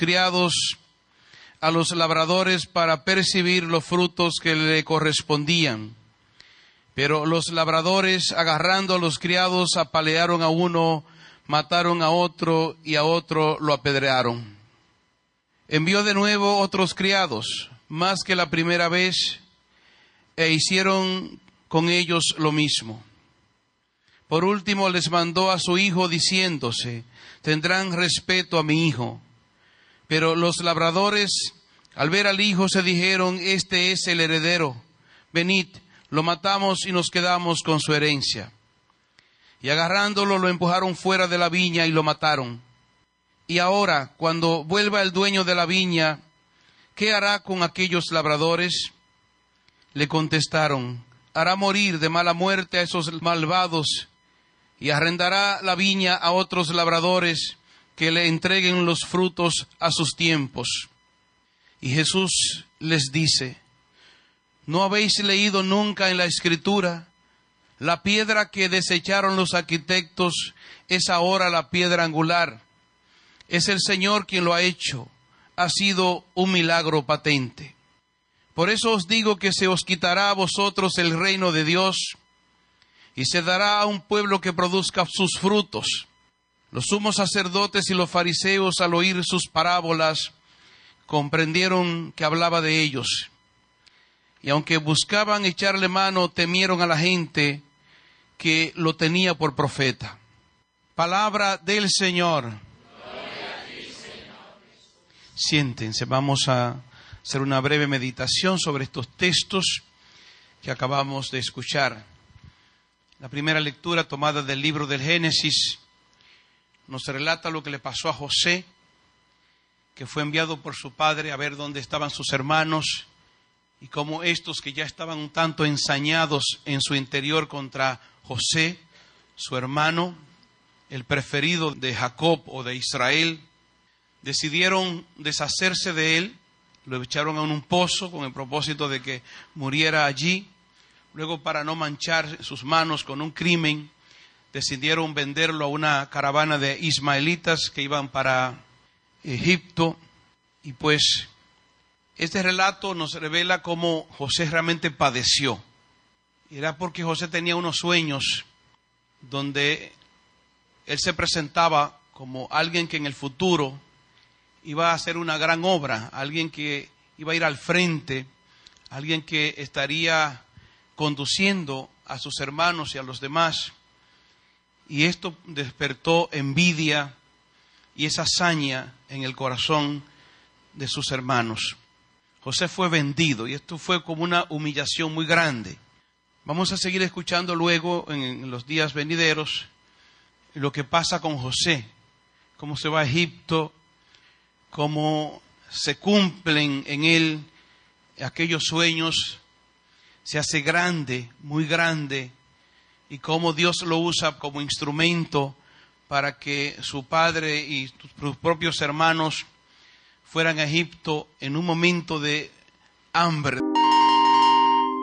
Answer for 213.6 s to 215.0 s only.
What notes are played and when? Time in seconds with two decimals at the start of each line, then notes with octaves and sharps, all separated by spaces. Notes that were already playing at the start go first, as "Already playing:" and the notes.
Already playing: C4 D#4 G4
213.75 A#5
213.84 C6
213.92 A#5
214.01 C6
214.09 A#5
214.16 C6
214.25 A#5
214.34 C6
214.42 A#5
214.66 C6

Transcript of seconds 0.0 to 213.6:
criados a los labradores para percibir los frutos que le correspondían. Pero los labradores, agarrando a los criados, apalearon a uno, mataron a otro y a otro lo apedrearon. Envió de nuevo otros criados, más que la primera vez, e hicieron con ellos lo mismo. Por último les mandó a su hijo diciéndose, tendrán respeto a mi hijo. Pero los labradores, al ver al hijo, se dijeron, este es el heredero, venid, lo matamos y nos quedamos con su herencia. Y agarrándolo lo empujaron fuera de la viña y lo mataron. Y ahora, cuando vuelva el dueño de la viña, ¿qué hará con aquellos labradores? Le contestaron, hará morir de mala muerte a esos malvados y arrendará la viña a otros labradores que le entreguen los frutos a sus tiempos. Y Jesús les dice, ¿no habéis leído nunca en la escritura? La piedra que desecharon los arquitectos es ahora la piedra angular. Es el Señor quien lo ha hecho. Ha sido un milagro patente. Por eso os digo que se os quitará a vosotros el reino de Dios y se dará a un pueblo que produzca sus frutos. Los sumos sacerdotes y los fariseos al oír sus parábolas comprendieron que hablaba de ellos. Y aunque buscaban echarle mano, temieron a la gente que lo tenía por profeta. Palabra del Señor. Siéntense, vamos a hacer una breve meditación sobre estos textos que acabamos de escuchar. La primera lectura tomada del libro del Génesis nos relata lo que le pasó a José, que fue enviado por su padre a ver dónde estaban sus hermanos y cómo estos que ya estaban un tanto ensañados en su interior contra José, su hermano, el preferido de Jacob o de Israel, decidieron deshacerse de él, lo echaron a un pozo con el propósito de que muriera allí. Luego, para no manchar sus manos con un crimen, decidieron venderlo a una caravana de ismaelitas que iban para Egipto. Y pues este relato nos revela cómo José realmente padeció. Era porque José tenía unos sueños donde él se presentaba como alguien que en el futuro iba a hacer una gran obra, alguien que iba a ir al frente, alguien que estaría conduciendo a sus hermanos y a los demás. Y esto despertó envidia y esa hazaña en el corazón de sus hermanos. José fue vendido y esto fue como una humillación muy grande. Vamos a seguir escuchando luego en los días venideros lo que pasa con José, cómo se va a Egipto, cómo se cumplen en él aquellos sueños, se hace grande, muy grande, y cómo Dios lo usa como instrumento para que su padre y sus propios hermanos fueran a Egipto en un momento de hambre,